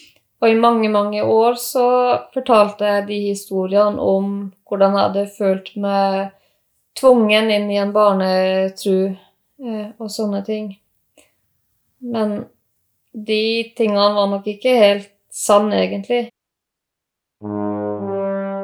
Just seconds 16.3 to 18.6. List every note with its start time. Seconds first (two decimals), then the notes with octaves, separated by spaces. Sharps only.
17.42 G#2
17.99 G3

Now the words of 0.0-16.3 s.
og i mange, mange år så fortalte jeg de historiene om hvordan jeg hadde følt meg tvungen inn i en barnetru eh, og sånne ting. Men de tingene var nok ikke helt sanne, egentlig.